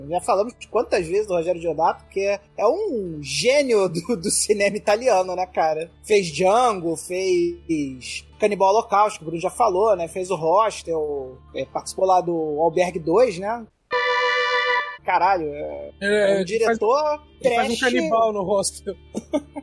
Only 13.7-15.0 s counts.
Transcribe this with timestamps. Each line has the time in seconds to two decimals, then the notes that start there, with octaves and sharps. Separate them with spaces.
13.93 B4 D5 B5